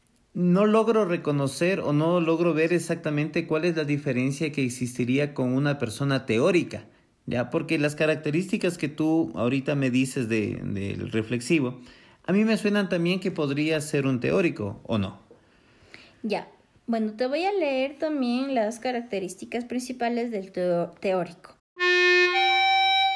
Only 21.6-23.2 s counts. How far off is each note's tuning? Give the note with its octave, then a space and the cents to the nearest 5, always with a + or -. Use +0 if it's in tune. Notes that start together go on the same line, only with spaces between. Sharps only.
F4 +45
G5 -25